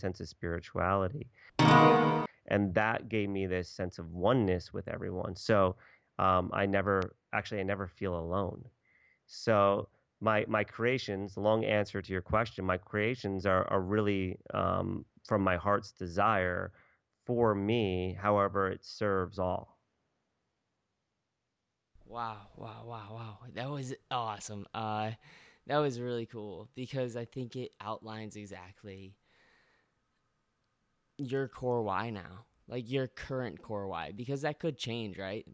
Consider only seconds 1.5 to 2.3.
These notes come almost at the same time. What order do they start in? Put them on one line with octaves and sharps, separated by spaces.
D#3 B2 A#3 G#3 B3